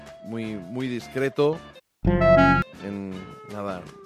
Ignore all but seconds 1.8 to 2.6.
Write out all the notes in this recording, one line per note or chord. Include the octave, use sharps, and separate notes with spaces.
F#1 F3
E5
C#4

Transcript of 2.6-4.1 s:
en nada,